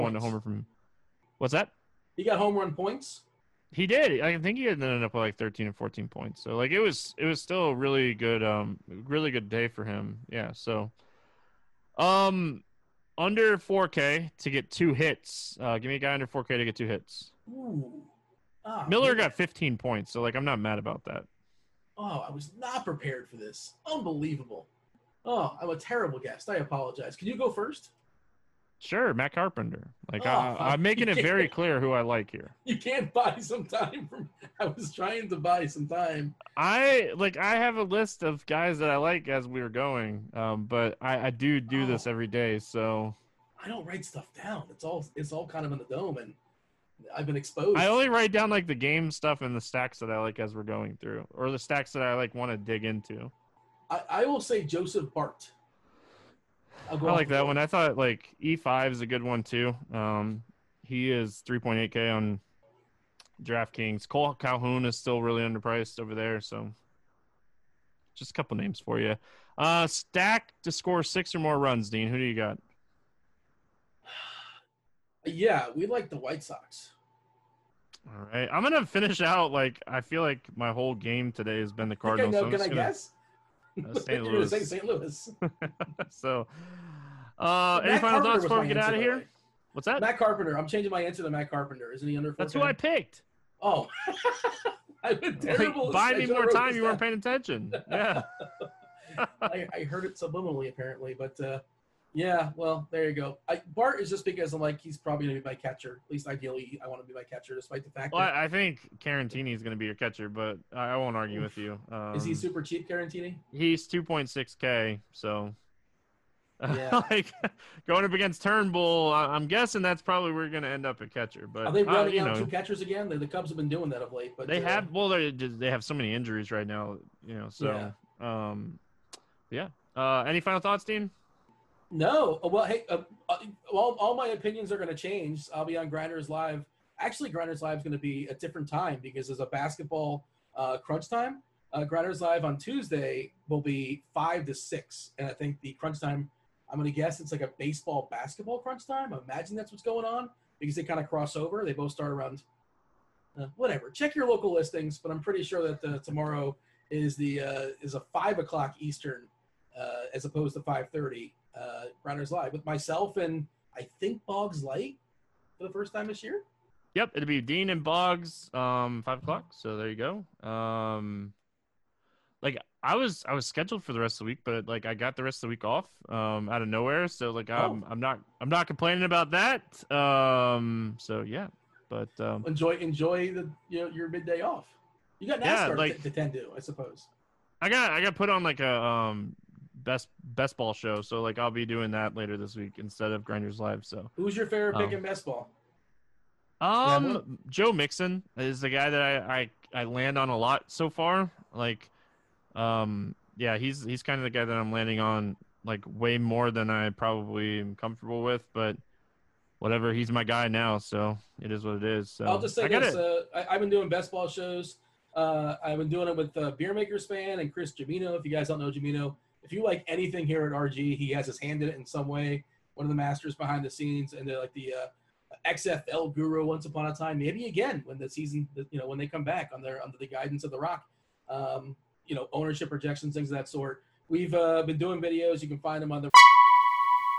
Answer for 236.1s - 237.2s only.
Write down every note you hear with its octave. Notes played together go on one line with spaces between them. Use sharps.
B5 C#6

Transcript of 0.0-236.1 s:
wanted to homer from him. What's that? He got home run points. He did. I think he ended up with like 13 and 14 points. So like it was it was still a really good um really good day for him. Yeah. So um under 4K to get two hits. Uh, give me a guy under 4K to get two hits. Ooh. Ah, Miller man. got 15 points, so like I'm not mad about that. Oh, I was not prepared for this. Unbelievable. Oh, I'm a terrible guest. I apologize. Can you go first? Sure, Matt Carpenter. Like Oh, I, I'm making it very clear who I like here. You can't buy some time from. I was trying to buy some time. I like I have a list of guys that I like as we were going, um, but I, I do do this Oh. every day. So I don't write stuff down. It's all it's all kind of in the dome, and I've been exposed. I only write down like the game stuff and the stacks that I like as we're going through, or the stacks that I like want to dig into. I, I will say Joseph Bart. I like that one. I thought like E5 is a good one too. Um, he is 3.8k on DraftKings. Cole Calhoun is still really underpriced over there, so just a couple names for you. Uh, stack to score six or more runs. Dean, who do you got? Yeah, we like the White Sox. All right, I'm gonna finish out. Like I feel like my whole game today has been the I I Cardinals. know. so Can I gonna- guess? Uh, St. You're gonna say Louis. St. Louis. so, uh, any Matt final Carpenter thoughts before we get out of here? What's that? Matt Carpenter. I'm changing my answer to Matt Carpenter. Isn't he under? That's who I picked. Oh, I've been Like, terrible. buy me more time. You weren't paying attention. Yeah. I, I heard it subliminally, apparently, but uh, yeah. Well, there you go. I, Bart is just because I'm like he's probably gonna be my catcher. At least ideally, I want to be my catcher, despite the fact Well, that I I think Carantini is going to be your catcher, but I I won't argue with you. Um, is he super cheap, Garantini? He's 2.6k, so Yeah. like going up against Turnbull, I- I'm guessing that's probably where you're going to end up at catcher. But Are they uh, running you out know, two catchers again? The, the Cubs have been doing that of late, but they uh, have well, they they have so many injuries right now, you know. So, um, yeah. Uh, any final thoughts, Dean? No. Well, hey, uh, uh, all, all my opinions are going to change. I'll be on Grinders Live. Actually, Grinders Live is going to be a different time because there's a basketball uh, crunch time. Uh, Grinders Live on Tuesday will be five to six, and I think the crunch time. I'm going to guess it's like a baseball basketball crunch time. I imagine that's what's going on because they kind of cross over. They both start around. Uh, whatever. Check your local listings, but I'm pretty sure that uh, tomorrow is the uh, is a five o'clock Eastern uh, as opposed to 5:30 uh, Grinders Live with myself and I think Boggs Light for the first time this year. Yep, it'll be Dean and Boggs, um, five o'clock. So there you go. Um, like I was, I was scheduled for the rest of the week, but like I got the rest of the week off, um, out of nowhere. So like I'm, Oh. I'm not, I'm not complaining about that. Um, so yeah, but um, Enjoy enjoy the you know, your midday off. You got Yeah, like- to, to tend to, I suppose. I got, I got put on like a um best best ball show. So like I'll be doing that later this week instead of Grinders Live. So Who's your favorite pick Um, in best ball? Um, Joe Mixon is the guy that I, I I land on a lot so far. Like, um, yeah, he's he's kind of the guy that I'm landing on like way more than I probably am comfortable with. But whatever, he's my guy now, so it is what it is. So I'll just say I this: uh, I, I've been doing best ball shows. Uh, I've been doing it with uh, Beer Makers fan and Chris Gimino. If you guys don't know Jamino, if you like anything here at RG, he has his hand in it in some way. One of the masters behind the scenes, and they're like the uh, XFL guru once upon a time. Maybe again when the season, you know, when they come back on their under the guidance of the Rock. Um, you know, ownership projections, things of that sort. We've uh, been doing videos. You can find them on the